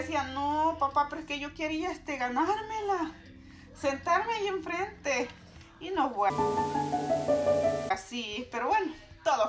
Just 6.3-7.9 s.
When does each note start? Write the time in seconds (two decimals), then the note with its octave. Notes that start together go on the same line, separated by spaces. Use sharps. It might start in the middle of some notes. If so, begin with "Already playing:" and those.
Already playing: D3 D4 B5 D6
6.38 G#3 A5
6.56 D3 A5
6.75 D3 G#5
6.92 D3 F#5
7.10 D3 E5
7.28 C#4 D5
7.46 D3 D5
7.63 D3 E5